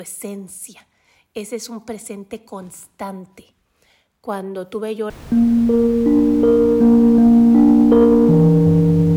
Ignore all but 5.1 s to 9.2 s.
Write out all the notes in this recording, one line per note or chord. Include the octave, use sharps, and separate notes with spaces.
A#3
A#4
D4
A#4
A#3
A#3
D4
A#4
E3
F#2